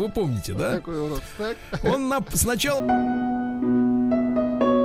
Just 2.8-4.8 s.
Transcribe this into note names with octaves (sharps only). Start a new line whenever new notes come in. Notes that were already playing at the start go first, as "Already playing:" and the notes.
Already playing: B2 D#5
F#5
B2
E5
D#5
B2 C#5